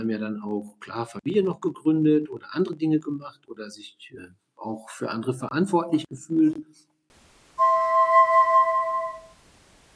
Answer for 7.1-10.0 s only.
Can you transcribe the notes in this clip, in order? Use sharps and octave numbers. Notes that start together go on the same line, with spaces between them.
E5 C6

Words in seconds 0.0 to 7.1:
haben ja dann auch klar Familie noch gegründet oder andere Dinge gemacht oder sich äh, auch für andere verantwortlich gefühlt.